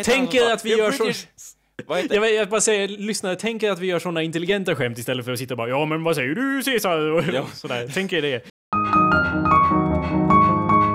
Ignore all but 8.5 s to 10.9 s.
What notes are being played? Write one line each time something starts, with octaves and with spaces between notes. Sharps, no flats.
G#2 D#6
D#3 F#3 D#6
F2 F6
D#3 F#3
D#6
F2 C#6
D#3 F#3
F2
D#3 F#3
G#2 C#6
F3
G#2 C#6